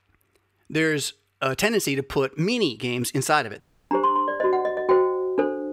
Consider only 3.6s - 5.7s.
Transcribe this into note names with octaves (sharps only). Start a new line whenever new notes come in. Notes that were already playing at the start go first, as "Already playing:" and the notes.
D4 G4 C5 A#5
C6
C6
D5
F#4 C5 D#5
F#5
D#5
D#5
F#4 C5 G5
D4 A4 C5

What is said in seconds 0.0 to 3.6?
there's a tendency to put mini games inside of it.